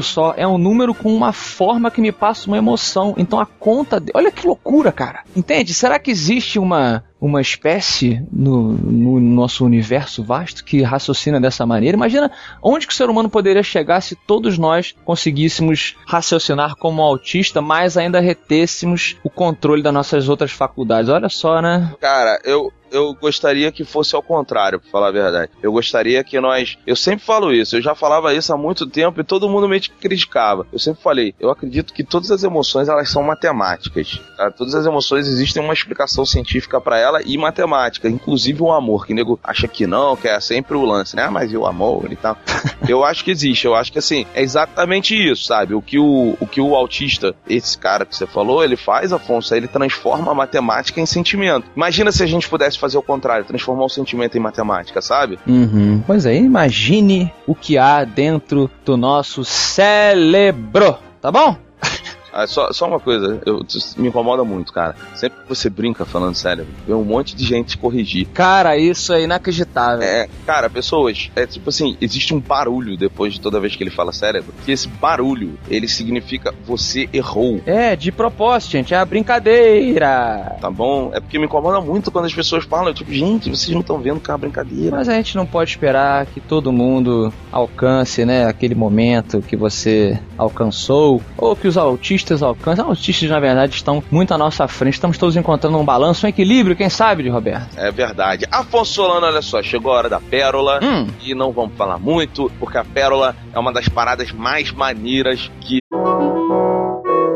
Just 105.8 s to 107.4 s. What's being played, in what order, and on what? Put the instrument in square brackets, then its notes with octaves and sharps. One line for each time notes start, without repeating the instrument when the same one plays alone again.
[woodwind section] E2 B2 F#3 E4
F#4
D4
E4
E2 B2 F#3
F#2 E3 F#4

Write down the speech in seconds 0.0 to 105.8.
só, é um número com uma forma que me passa uma emoção. Então, a conta. de- Olha que loucura, cara. Entende? Será que existe uma, uma espécie no, no nosso universo vasto que raciocina dessa maneira? Imagina onde que o ser humano poderia chegar se todos nós conseguíssemos raciocinar como autista, mas ainda retêssemos o controle das nossas outras faculdades. Olha só, né? Cara, eu, eu gostaria que fosse ao contrário, pra falar a verdade. Eu gostaria que nós. Eu sempre falo isso, eu já falava isso há muito tempo e todo mundo me criticava. Eu sempre falei, eu acredito que todas as emoções elas são matemáticas. tá? Todas as emoções existem uma explicação científica pra ela e matemática, inclusive o amor, que o nego acha que não, que é sempre o lance, né? Ah, mas e o amor e tal. eu acho que existe, eu acho que assim, é exatamente isso, sabe? O que o, o que o autista, esse cara que você falou, ele faz, Afonso, é ele transforma a matemática em sentimento. Imagina se a gente pudesse fazer o contrário, transformar o sentimento em matemática, sabe? Uhum. Pois é, imagine o que há dentro do nosso cérebro, tá bom? Ah, só, só uma coisa, eu, me incomoda muito, cara. Sempre que você brinca falando sério, vê um monte de gente te corrigir. Cara, isso é inacreditável. É, cara, pessoas, é tipo assim, existe um barulho depois de toda vez que ele fala cérebro, que esse barulho, ele significa você errou. É, de propósito, gente, é a brincadeira. Tá bom? É porque me incomoda muito quando as pessoas falam, tipo, gente, vocês não estão vendo que é uma brincadeira. Mas a gente não pode esperar que todo mundo alcance, né, aquele momento que você alcançou, ou que os autistas alcancem. Os autistas, na verdade, estão muito à nossa frente. Estamos todos encontrando um balanço, um equilíbrio, quem sabe, de Roberto? É verdade. Afonso Solano, olha só, chegou a hora da pérola. Hum. E não vamos falar muito, porque a pérola é uma das paradas mais maneiras que